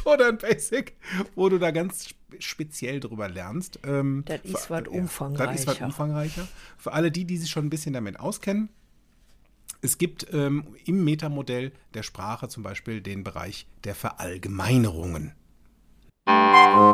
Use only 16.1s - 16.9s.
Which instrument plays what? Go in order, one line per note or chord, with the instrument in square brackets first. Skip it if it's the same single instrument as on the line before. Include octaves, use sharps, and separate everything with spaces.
[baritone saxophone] G2 [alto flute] A3
[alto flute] F#5 [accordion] C6
[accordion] G#2 [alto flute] C6